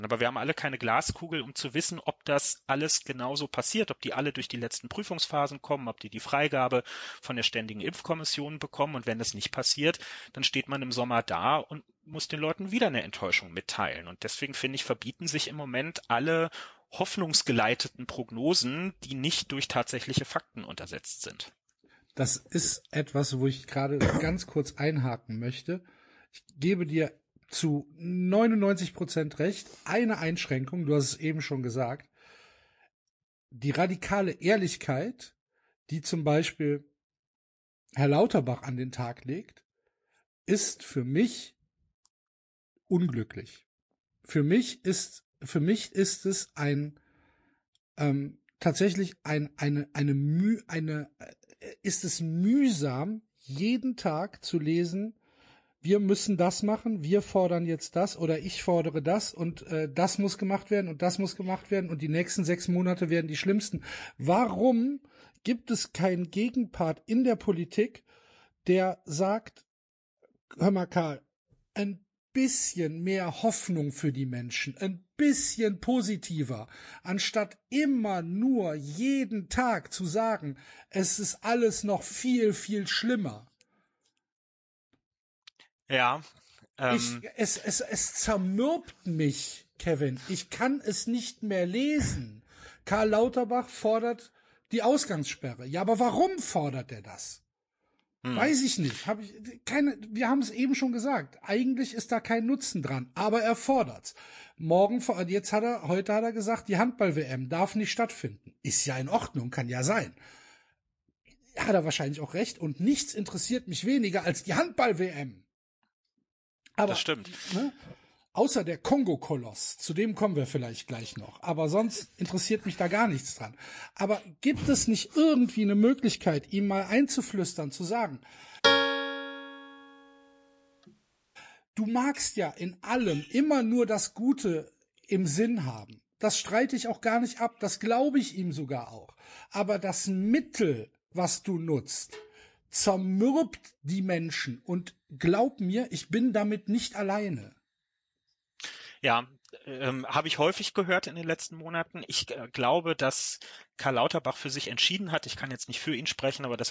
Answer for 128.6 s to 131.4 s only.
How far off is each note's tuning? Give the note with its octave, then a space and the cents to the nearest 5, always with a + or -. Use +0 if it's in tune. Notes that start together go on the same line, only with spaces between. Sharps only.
C#4 +0 A#4 +0